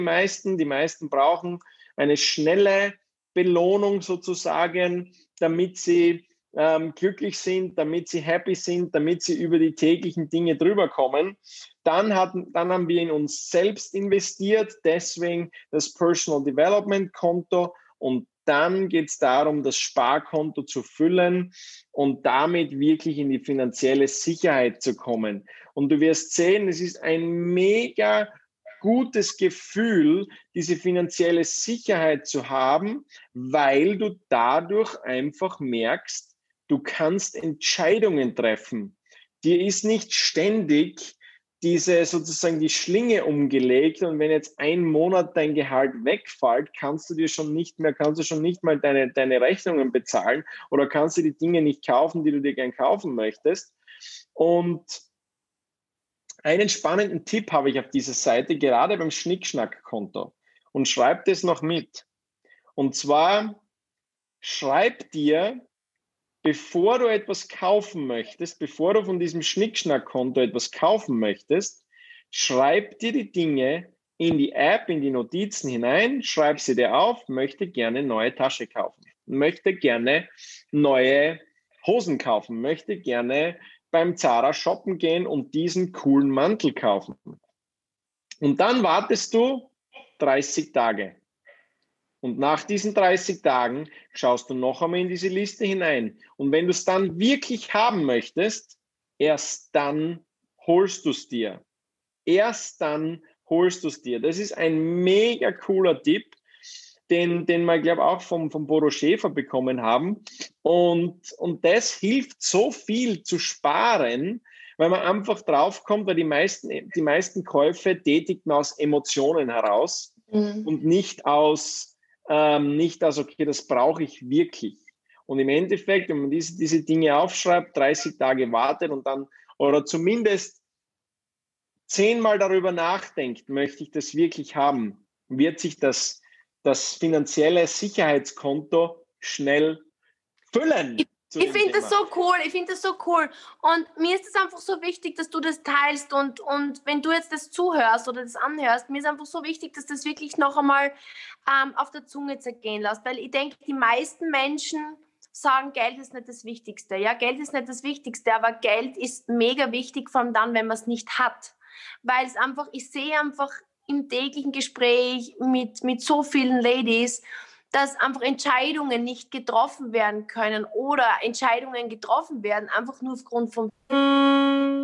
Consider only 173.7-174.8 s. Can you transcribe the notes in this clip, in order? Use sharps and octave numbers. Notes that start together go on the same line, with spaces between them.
C#4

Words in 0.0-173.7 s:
meisten. Die meisten brauchen eine schnelle, Belohnung sozusagen, damit sie ähm, glücklich sind, damit sie happy sind, damit sie über die täglichen Dinge drüber kommen. Dann, hatten, dann haben wir in uns selbst investiert, deswegen das Personal Development Konto und dann geht es darum, das Sparkonto zu füllen und damit wirklich in die finanzielle Sicherheit zu kommen. Und du wirst sehen, es ist ein mega gutes Gefühl, diese finanzielle Sicherheit zu haben, weil du dadurch einfach merkst, du kannst Entscheidungen treffen. Dir ist nicht ständig diese sozusagen die Schlinge umgelegt und wenn jetzt ein Monat dein Gehalt wegfällt, kannst du dir schon nicht mehr, kannst du schon nicht mal deine, deine Rechnungen bezahlen oder kannst du die Dinge nicht kaufen, die du dir gern kaufen möchtest. Und einen spannenden Tipp habe ich auf dieser Seite, gerade beim Schnickschnack-Konto. Und schreib das noch mit. Und zwar schreib dir, bevor du etwas kaufen möchtest, bevor du von diesem Schnickschnack-Konto etwas kaufen möchtest, schreib dir die Dinge in die App, in die Notizen hinein, schreib sie dir auf, möchte gerne neue Tasche kaufen, möchte gerne neue Hosen kaufen, möchte gerne beim Zara shoppen gehen und diesen coolen Mantel kaufen. Und dann wartest du 30 Tage. Und nach diesen 30 Tagen schaust du noch einmal in diese Liste hinein. Und wenn du es dann wirklich haben möchtest, erst dann holst du es dir. Erst dann holst du es dir. Das ist ein mega cooler Tipp den, den wir, glaube auch vom, vom Bodo Schäfer bekommen haben. Und, und das hilft so viel zu sparen, weil man einfach draufkommt, weil die meisten, die meisten Käufe tätigt man aus Emotionen heraus mhm. und nicht aus, ähm, nicht aus, okay, das brauche ich wirklich. Und im Endeffekt, wenn man diese, diese Dinge aufschreibt, 30 Tage wartet und dann, oder zumindest zehnmal darüber nachdenkt, möchte ich das wirklich haben, wird sich das das finanzielle Sicherheitskonto schnell füllen. Ich finde das so cool, ich finde das so cool. Und mir ist es einfach so wichtig, dass du das teilst und, und wenn du jetzt das zuhörst oder das anhörst, mir ist einfach so wichtig, dass das wirklich noch einmal ähm, auf der Zunge zergehen lässt. Weil ich denke, die meisten Menschen sagen, Geld ist nicht das Wichtigste. Ja, Geld ist nicht das Wichtigste, aber Geld ist mega wichtig, vor allem dann, wenn man es nicht hat. Weil es einfach, ich sehe einfach im täglichen Gespräch mit, mit so vielen Ladies, dass einfach Entscheidungen nicht getroffen werden können oder Entscheidungen getroffen werden, einfach nur aufgrund vom